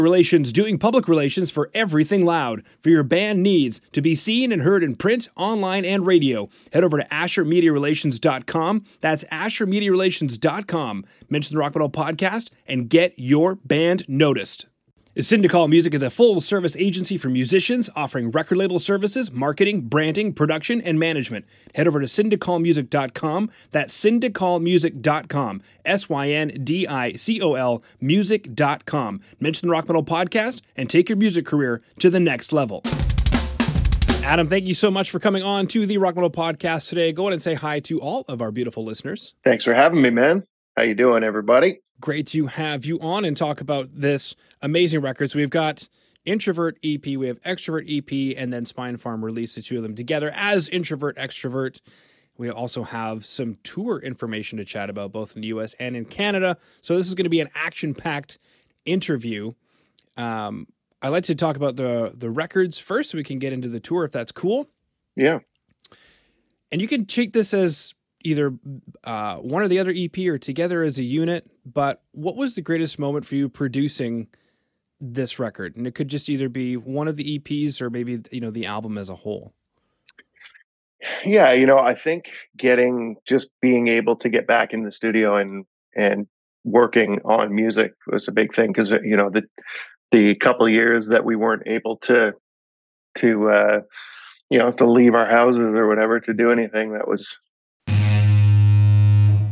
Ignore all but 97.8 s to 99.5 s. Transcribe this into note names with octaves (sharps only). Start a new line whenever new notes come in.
G#2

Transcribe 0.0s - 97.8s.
Relations doing public relations for everything loud. For your band needs to be seen and heard in print, online, and radio, head over to AsherMediaRelations.com. That's AsherMediaRelations.com. Mention the Rock Metal Podcast and get your band noticed. Syndicol Music is a full service agency for musicians offering record label services, marketing, branding, production, and management. Head over to syndicolmusic.com. That's syndicolmusic.com. S Y N D I C O L music.com. Mention the Rock Metal Podcast and take your music career to the next level. Adam, thank you so much for coming on to the Rock Metal Podcast today. Go ahead and say hi to all of our beautiful listeners. Thanks for having me, man. How you doing, everybody? great to have you on and talk about this amazing record. So we've got Introvert EP, we have Extrovert EP, and then Spinefarm released the two of them together as Introvert Extrovert. We also have some tour information to chat about both in the US and in Canada. So this is going to be an action-packed interview. Um, I'd like to talk about the the records first so we can get into the tour if that's cool. Yeah. And you can take this as either uh, one or the other EP or together as a unit. But what was the greatest moment for you producing this record? And it could just either be one of the EPs or maybe you know the album as a whole. Yeah, you know, I think getting just being able to get back in the studio and and working on music was a big thing because you know the the couple years that we weren't able to to uh you know to leave our houses or whatever to do anything that was